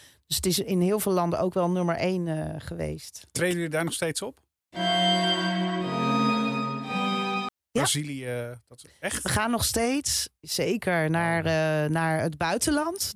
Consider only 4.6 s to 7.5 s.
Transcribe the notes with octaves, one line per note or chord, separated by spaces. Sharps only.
F#3 E4 F#4 F5 G6
C#3 A3 C4 A#4 D#6
G3 B3 G5 D#6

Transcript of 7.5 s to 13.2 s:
Ja. Brazilië, dat is echt? We gaan nog steeds zeker naar, eh, naar het buitenland.